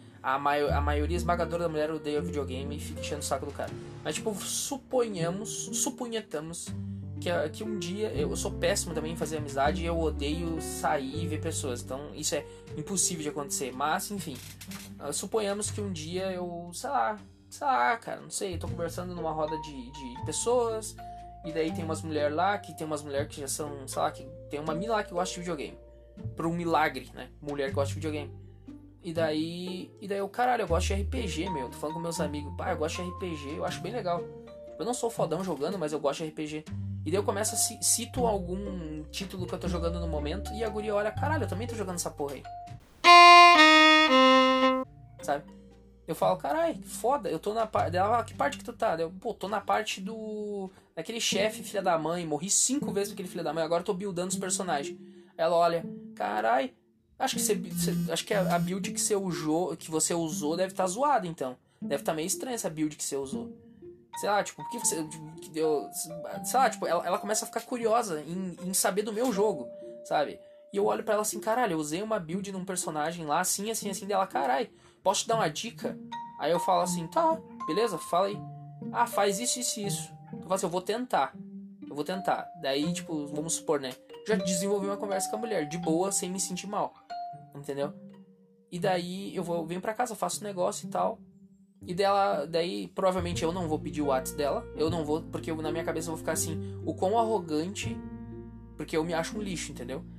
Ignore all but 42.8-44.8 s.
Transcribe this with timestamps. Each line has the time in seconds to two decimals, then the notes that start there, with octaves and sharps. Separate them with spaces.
43.04 F4
43.56 D#4
44.09 C4